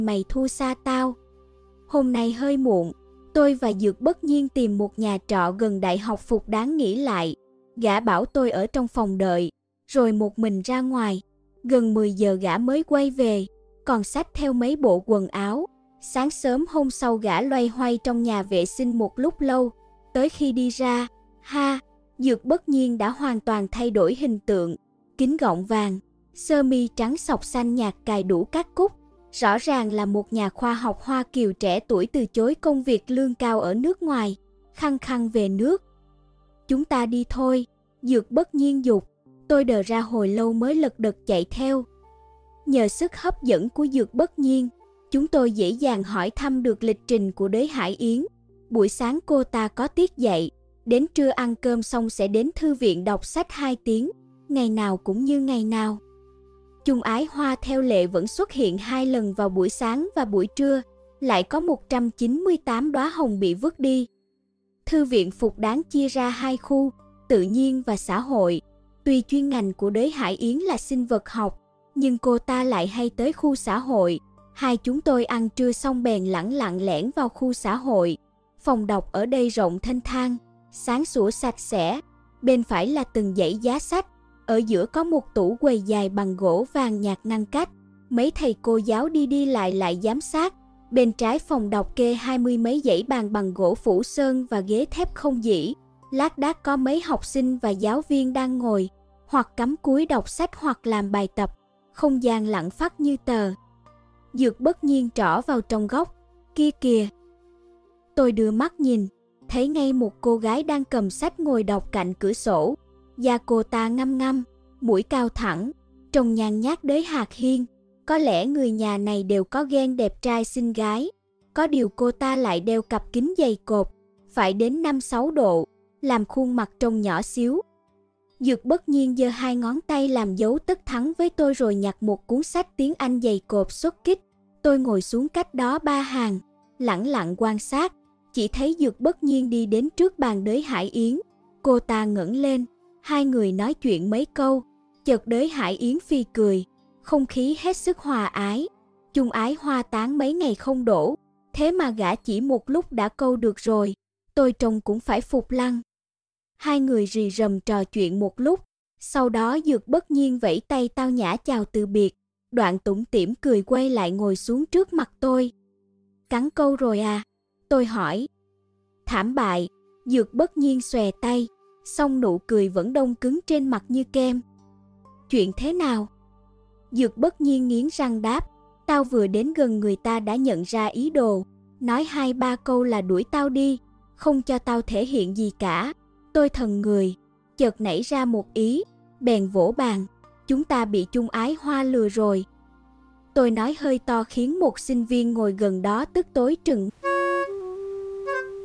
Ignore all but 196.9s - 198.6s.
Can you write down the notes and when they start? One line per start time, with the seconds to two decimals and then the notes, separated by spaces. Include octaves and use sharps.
197.03 F4 C#5
197.47 G4
197.61 F#4
197.76 G4
198.27 C#5
198.33 C5